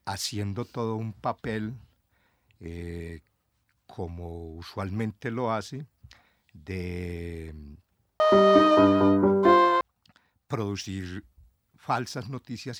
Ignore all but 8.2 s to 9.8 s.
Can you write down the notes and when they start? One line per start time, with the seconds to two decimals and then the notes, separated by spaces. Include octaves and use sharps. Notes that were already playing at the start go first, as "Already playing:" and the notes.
Already playing: D#5
8.32 G3
8.55 D#4
8.77 G2
9.01 G2
9.23 G3
9.45 F4 C5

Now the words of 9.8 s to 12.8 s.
producir falsas noticias